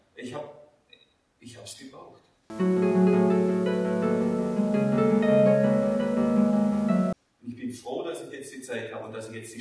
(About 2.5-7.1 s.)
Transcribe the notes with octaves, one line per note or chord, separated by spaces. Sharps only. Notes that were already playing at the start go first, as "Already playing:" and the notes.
Already playing: A2 E4
F#3 F#4
A2
G#4
F#3
G#4
A2
A2 A4
A2
A2 B4
A2
D#2 A4
D#2
D#2
G#3
C#3 G#4
D#2
A4
G#3
D#5
C#3
G#3 C#5
D#2 B4
D#2
D#2 B4
D#2
G#3
D#2
D#2
F#3 E5